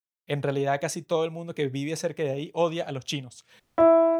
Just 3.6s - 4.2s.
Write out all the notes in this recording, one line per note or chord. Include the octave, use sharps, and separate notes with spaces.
E4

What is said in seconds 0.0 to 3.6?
En realidad casi todo el mundo que vive cerca de ahí odia a los chinos.